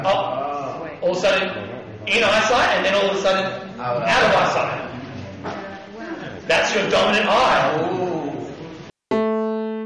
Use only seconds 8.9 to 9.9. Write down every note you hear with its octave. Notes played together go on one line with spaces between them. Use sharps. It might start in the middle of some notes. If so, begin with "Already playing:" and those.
A3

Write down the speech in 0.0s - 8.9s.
Oh. up, all of a sudden in eyesight, and then all of a sudden Out. out of eyesight. That's your dominant eye.